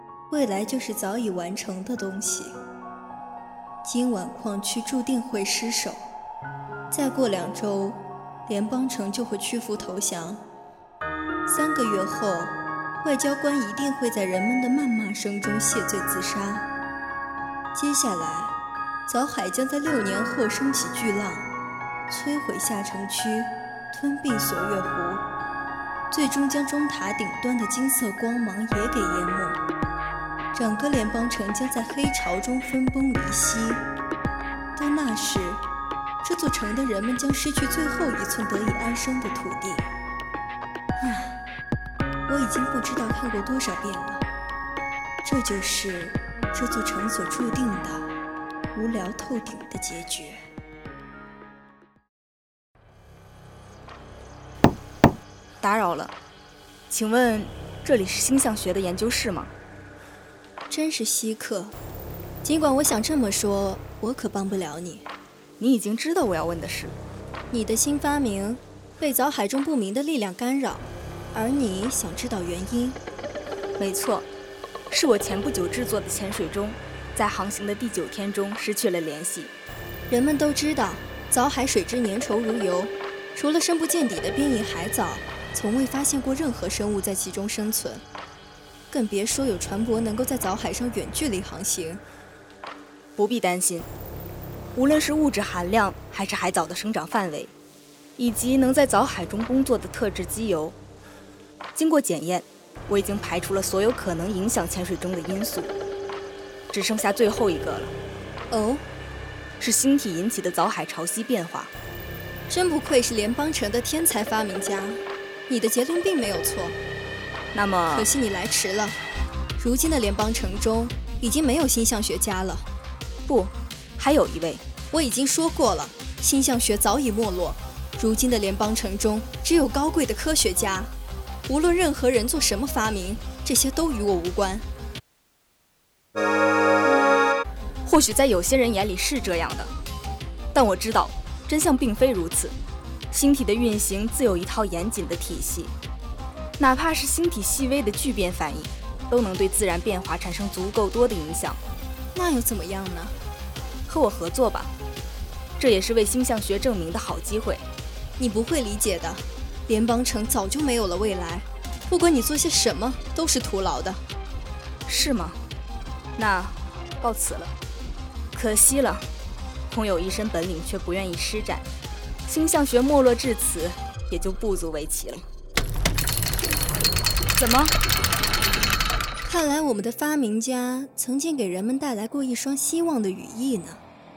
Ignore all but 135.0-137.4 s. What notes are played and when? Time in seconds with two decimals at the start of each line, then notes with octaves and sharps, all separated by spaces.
136.16 G#2 A#4 C#5 D#6
136.85 C#4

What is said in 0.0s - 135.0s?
未来就是早已完成的东西。今晚矿区注定会失守，再过两周，联邦城就会屈服投降。三个月后，外交官一定会在人们的谩骂声中谢罪自杀。接下来，早海将在六年后升起巨浪，摧毁下城区，吞并锁月湖，最终将钟塔顶端的金色光芒也给淹没。整个联邦城将在黑潮中分崩离析。到那时，这座城的人们将失去最后一寸得以安生的土地。唉。我已经不知道看过多少遍了，这就是这座城所注定的无聊透顶的结局。打扰了，请问这里是星象学的研究室吗？真是稀客，尽管我想这么说，我可帮不了你。你已经知道我要问的是，你的新发明被藻海中不明的力量干扰。而你想知道原因？没错，是我前不久制作的潜水钟，在航行的第九天中失去了联系。人们都知道，藻海水质粘稠如油，除了深不见底的变异海藻，从未发现过任何生物在其中生存，更别说有船舶能够在藻海上远距离航行。不必担心，无论是物质含量，还是海藻的生长范围，以及能在藻海中工作的特制机油。经过检验，我已经排除了所有可能影响潜水钟的因素，只剩下最后一个了。哦，是星体引起的藻海潮汐变化。真不愧是联邦城的天才发明家，你的结论并没有错。那么，可惜你来迟了。如今的联邦城中已经没有星象学家了。不，还有一位。我已经说过了，星象学早已没落。如今的联邦城中只有高贵的科学家。无论任何人做什么发明，这些都与我无关。